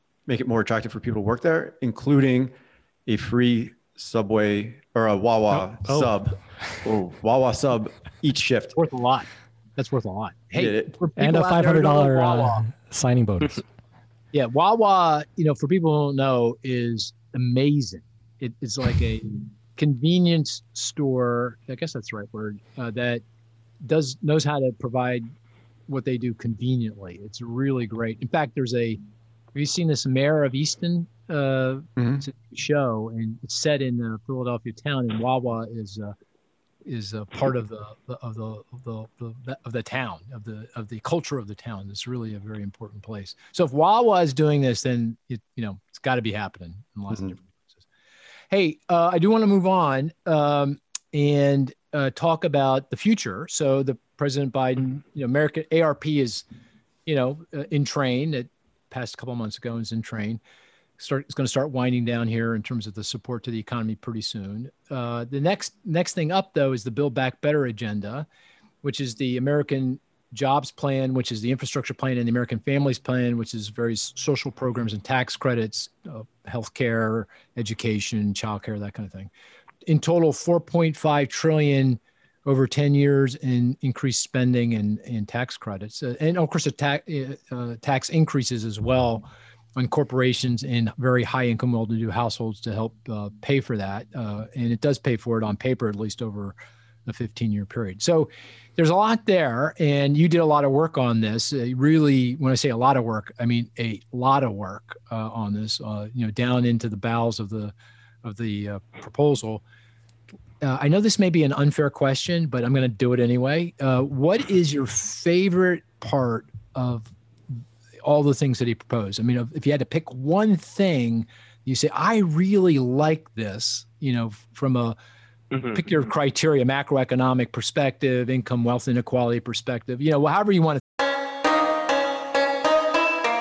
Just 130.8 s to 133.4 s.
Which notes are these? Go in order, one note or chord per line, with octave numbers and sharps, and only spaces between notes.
C#4
D#3 A#3 D#4
C#4
C#4
D#4
E4
A#3